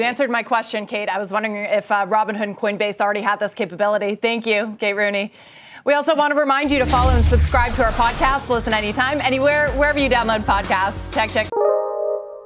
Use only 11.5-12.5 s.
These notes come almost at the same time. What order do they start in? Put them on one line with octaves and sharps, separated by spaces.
A#4 G#4 D5 D#5 C5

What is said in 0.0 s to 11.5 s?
You answered my question, Kate. I was wondering if uh, Robinhood and Coinbase already had this capability. Thank you, Kate Rooney. We also want to remind you to follow and subscribe to our podcast. Listen anytime, anywhere, wherever you download podcasts. Tech Check